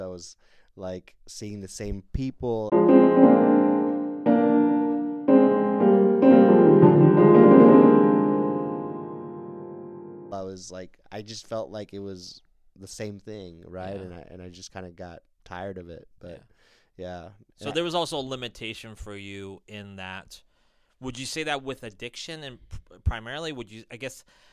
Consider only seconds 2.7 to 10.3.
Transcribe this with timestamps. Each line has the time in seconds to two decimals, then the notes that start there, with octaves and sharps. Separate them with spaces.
2.72 F3 G#3
2.89 G#3 C4
3.17 C4
3.23 A#3 D4
4.26 A#3 D4
5.28 G#3 C4
5.80 G3 A#3
6.22 C4
6.31 G3 A#3
6.48 F3 G#3
6.65 D#3 G3
6.82 D3 F3
7.00 D#3 G3
7.17 F3 G#3
7.33 G3 A#3
7.43 D4
7.51 G#3 C4
7.60 A#3
7.68 G#3 C4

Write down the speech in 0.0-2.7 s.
I was like seeing the same people.